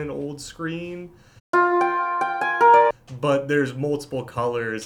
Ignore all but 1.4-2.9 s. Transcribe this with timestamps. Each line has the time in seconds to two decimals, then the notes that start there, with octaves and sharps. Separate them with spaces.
1.53 F4
1.81 G5
2.21 G5
2.41 G#5
2.61 A#4
2.74 D5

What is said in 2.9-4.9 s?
but there's multiple colors.